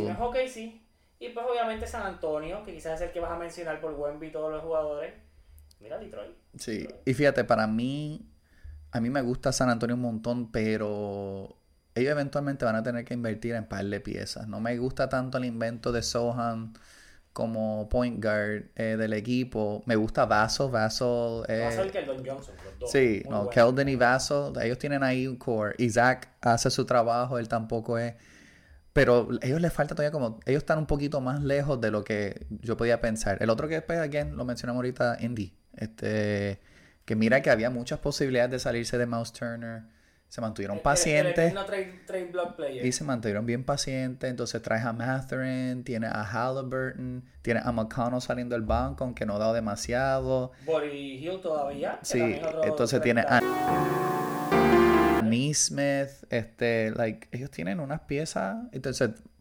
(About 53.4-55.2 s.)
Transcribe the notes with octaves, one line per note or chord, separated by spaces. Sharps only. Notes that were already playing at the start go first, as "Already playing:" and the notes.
Already playing: F2 C3 D#3 G#3 F#4
D#2 D3 F3
D2 D3 F3 A#3 G4
F4
E4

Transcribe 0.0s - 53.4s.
Si no es hockey, sí. Y pues obviamente San Antonio, que quizás es el que vas a mencionar por Wemby y todos los jugadores. Mira Detroit. Sí, y fíjate, para mí, a mí me gusta San Antonio un montón, pero ellos eventualmente van a tener que invertir en par de piezas. No me gusta tanto el invento de Sohan como point guard eh, del equipo. Me gusta Vaso, Vaso. Eh, que el Don Johnson, los dos. sí, Muy no, bueno. Keldon y Vaso, ellos tienen ahí un core. Isaac hace su trabajo, él tampoco es. Pero a ellos les falta todavía como. Ellos están un poquito más lejos de lo que yo podía pensar. El otro que pues, again, lo mencionamos ahorita, Indy. Este. Que mira que había muchas posibilidades de salirse de Mouse Turner. Se mantuvieron El- el- pacientes. Player. Y se mantuvieron bien pacientes. Entonces traes a Matherin, tiene a Halliburton, tiene a McConnell saliendo del banco, aunque no ha dado demasiado. Body Hill todavía. Sí, entonces trade tiene a.